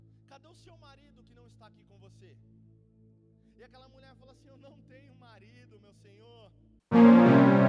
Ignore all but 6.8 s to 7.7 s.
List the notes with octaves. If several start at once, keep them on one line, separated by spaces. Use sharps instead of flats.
A#2 F3 A#3 C#4
C3 G3 C#4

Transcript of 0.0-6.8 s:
Cadê o seu marido que não está aqui com você?" E aquela mulher falou assim: Eu não tenho marido, meu Senhor.